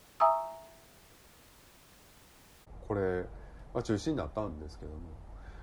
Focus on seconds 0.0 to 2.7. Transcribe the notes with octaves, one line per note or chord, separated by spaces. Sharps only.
E5 G#5 A#5 C#6 D#6 E6